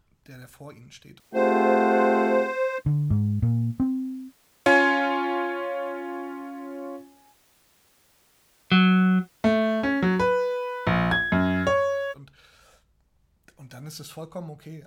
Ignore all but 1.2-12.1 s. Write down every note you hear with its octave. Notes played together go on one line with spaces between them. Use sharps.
A3 C4 F4 G4 G#4 C5 F#5
D3
G#2
A#2
C4
C#4 F4 C#5 G#5
F#3
A3
C#4
F#3
B4
A#1
G#6
F#2
C#5